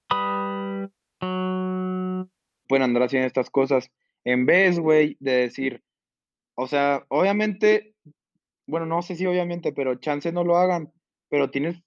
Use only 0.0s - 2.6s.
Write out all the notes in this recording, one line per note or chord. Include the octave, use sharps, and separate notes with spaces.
G3 B4 B5 D#6
F#3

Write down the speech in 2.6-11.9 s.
pueden andar haciendo estas cosas. En vez, güey, de decir, o sea, obviamente, bueno, no sé si obviamente, pero chance no lo hagan, pero tienes,